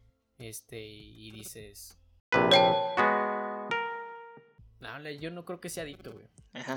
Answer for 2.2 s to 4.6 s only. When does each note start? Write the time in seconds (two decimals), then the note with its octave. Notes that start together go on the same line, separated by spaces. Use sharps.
2.32 A#1 C3 B4
2.51 C#5 G5 A5
2.97 G#3 B3 F#4
3.71 A#4